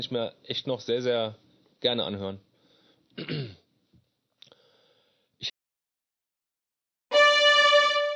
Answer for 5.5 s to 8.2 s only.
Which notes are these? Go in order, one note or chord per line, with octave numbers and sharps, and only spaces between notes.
D5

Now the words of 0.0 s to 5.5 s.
ich mir echt noch sehr, sehr gerne anhören. Ich